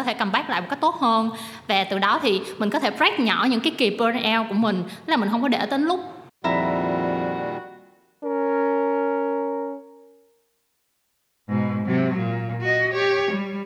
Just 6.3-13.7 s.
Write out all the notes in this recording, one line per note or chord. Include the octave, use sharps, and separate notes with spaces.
F2 A#2 D#3 G3 E4 F#4 E5 A#5
C#4 A#4
G#2 B2
C3 F#3
A#2
F#4 D#5
G4 C#5
G3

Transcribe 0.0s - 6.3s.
thể cầm bát lại một cách tốt hơn. Và từ đó thì mình có thể break nhỏ những cái kỳ burnout của mình. Là mình không có để đến lúc